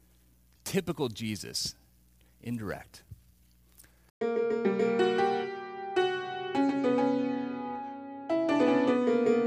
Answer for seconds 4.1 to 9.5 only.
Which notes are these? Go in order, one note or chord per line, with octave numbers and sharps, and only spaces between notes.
A#3
A#3
A#3
G3
A#3
F#4
G4
F#4
C#4
C#4
B3
C#4
E4
D4
B3
C#4
B3
A#3
A#3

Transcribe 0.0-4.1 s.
Typical Jesus, indirect